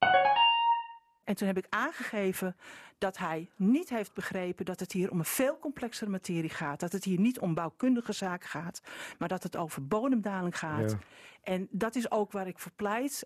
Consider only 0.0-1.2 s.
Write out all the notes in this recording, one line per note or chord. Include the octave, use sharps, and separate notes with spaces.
F#5
C#5
G#5
A#5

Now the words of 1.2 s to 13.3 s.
En toen heb ik aangegeven dat hij niet heeft begrepen dat het hier om een veel complexere materie gaat. Dat het hier niet om bouwkundige zaken gaat, maar dat het over bodemdaling gaat. Ja. En dat is ook waar ik voor pleit.